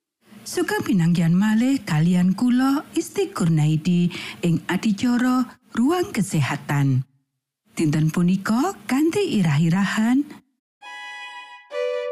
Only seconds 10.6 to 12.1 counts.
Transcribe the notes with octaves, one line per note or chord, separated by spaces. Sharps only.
G#5 B5
B4 D5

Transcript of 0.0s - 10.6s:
Sugeng pinanggihan malih kalian kula Isti Kurnaidi ing adicara ruang kesehatan. Dinten punika kanthi irah-irahan,